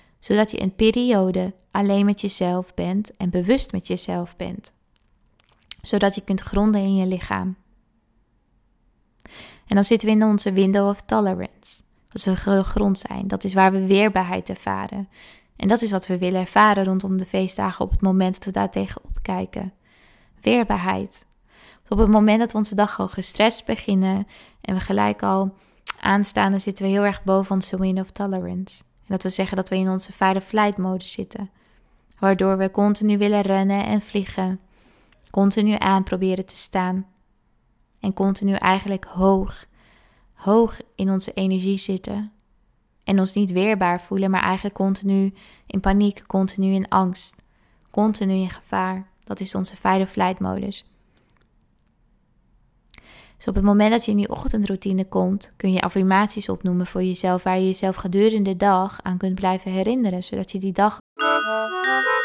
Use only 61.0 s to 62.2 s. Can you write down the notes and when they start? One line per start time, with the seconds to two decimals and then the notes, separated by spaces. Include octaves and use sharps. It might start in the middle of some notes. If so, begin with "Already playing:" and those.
61.19 D4 E4 A4 D#6 F#6
61.42 A3
61.69 F#4
61.84 C4 G4 G6 A#6
62.05 A4 B4 C5